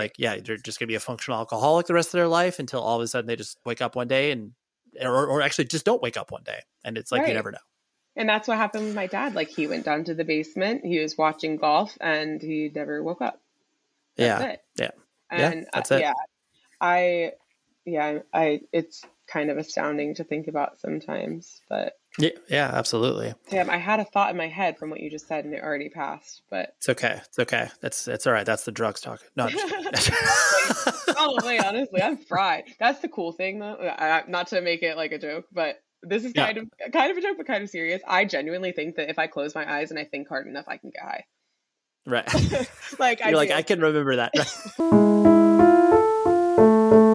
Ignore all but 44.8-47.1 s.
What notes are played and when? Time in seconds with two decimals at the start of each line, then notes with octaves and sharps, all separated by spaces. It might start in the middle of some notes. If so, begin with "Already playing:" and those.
Already playing: E4
44.92 G#3
45.25 E4
45.59 F4
45.91 A4
46.26 F4
46.58 A3
46.91 A3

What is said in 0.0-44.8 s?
like, yeah, they're just going to be a functional alcoholic the rest of their life until all of a sudden they just wake up one day and, or, or actually just don't wake up one day. And it's like, you never know. And that's what happened with my dad. Like he went down to the basement, he was watching golf, and he never woke up. That's yeah. it. Yeah. Yeah, And that's uh, it. yeah, I, yeah, I. It's kind of astounding to think about sometimes. But Yeah. Yeah. Absolutely. damn, I had a thought in my head from what you just said, and it already passed. But It's okay. It's okay. That's, it's all right. That's the drugs talk. No, probably, oh, honestly, I'm fried. That's the cool thing, though. I, I- not to make it like a joke, but this is Yeah. kind of kind of a joke, but kind of serious. I genuinely think that if I close my eyes and I think hard enough, I can get high. Right. like You're like, do. I can remember that.